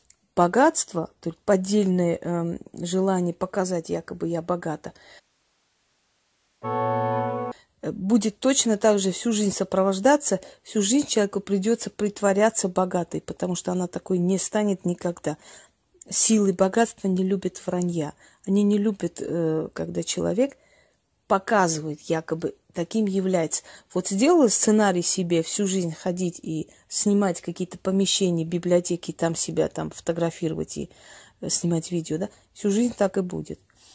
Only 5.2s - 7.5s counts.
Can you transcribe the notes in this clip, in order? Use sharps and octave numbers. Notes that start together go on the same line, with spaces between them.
A#2 B3 A4 C#5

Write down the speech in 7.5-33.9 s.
э, будет точно так же всю жизнь сопровождаться, всю жизнь человеку придется притворяться богатой, потому что она такой не станет никогда. Силы богатства не любят вранья. Они не любят, э, когда человек показывает, якобы таким является. Вот сделала сценарий себе всю жизнь ходить и снимать какие-то помещения, библиотеки, там себя там фотографировать и э, снимать видео, да, всю жизнь так и будет.